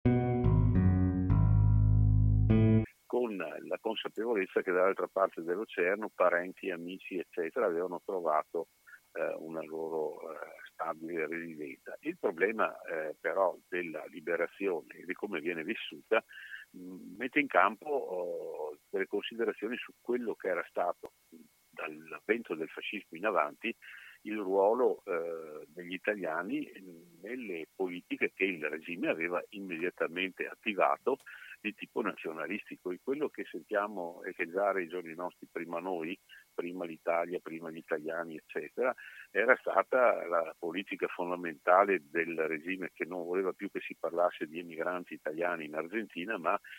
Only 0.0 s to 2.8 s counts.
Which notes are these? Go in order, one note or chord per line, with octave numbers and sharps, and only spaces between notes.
B2
G#1
F#2
G#1
A2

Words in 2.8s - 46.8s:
con la consapevolezza che dall'altra parte dell'oceano parenti, amici eccetera avevano trovato eh, una loro eh, stabile residenza. Il problema eh, però della liberazione e di come viene vissuta mh, mette in campo oh, delle considerazioni su quello che era stato dall'avvento del fascismo in avanti il ruolo eh, degli italiani nelle politiche che il regime aveva immediatamente attivato di tipo nazionalistico. E quello che sentiamo echeggiare i giorni nostri prima noi, prima l'Italia, prima gli italiani eccetera, era stata la politica fondamentale del regime che non voleva più che si parlasse di emigranti italiani in Argentina ma